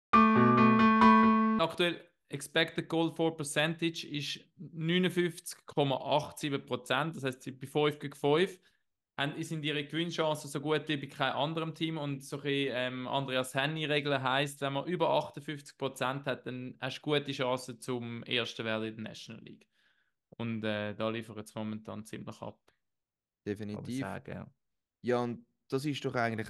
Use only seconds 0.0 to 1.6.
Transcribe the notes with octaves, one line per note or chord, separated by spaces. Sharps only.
A3 D6
B2
A3
A3
A3 B5
A3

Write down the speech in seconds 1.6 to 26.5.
aktuell Expected Goal for Percentage ist 59,87%. Das heißt, sie bei 5 gegen 5 haben, sind ihre Gewinnchancen so gut wie bei keinem anderen Team. Und so ein bisschen, ähm, Andreas Henny-Regel heisst, wenn man über 58% hat, dann hast du gute Chancen zum Ersten werden in der National League. Und äh, da liefern sie momentan ziemlich ab. Definitiv. sagen, ja. Ja, und das ist doch eigentlich